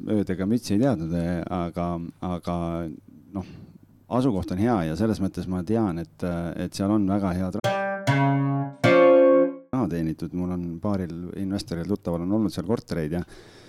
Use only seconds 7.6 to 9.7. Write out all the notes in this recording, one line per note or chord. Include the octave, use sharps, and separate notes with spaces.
G3
C#3
F3 C#4 D5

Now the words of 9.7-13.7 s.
raha teenitud, mul on paaril investoril tuttaval on olnud seal kortereid ja,